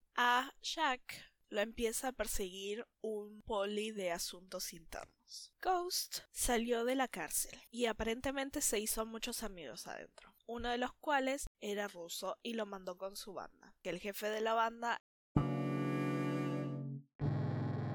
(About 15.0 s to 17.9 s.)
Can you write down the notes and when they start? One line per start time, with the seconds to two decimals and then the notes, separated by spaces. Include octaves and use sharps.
15.36 C#3 E3 F#3 A#3 D4
17.21 G#2 B2 D3